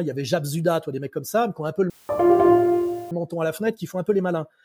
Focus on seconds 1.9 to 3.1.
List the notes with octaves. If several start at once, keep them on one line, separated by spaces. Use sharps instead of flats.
D5
F4
G4
F4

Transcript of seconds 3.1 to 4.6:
menton à la fenêtre, qui font un peu les malins.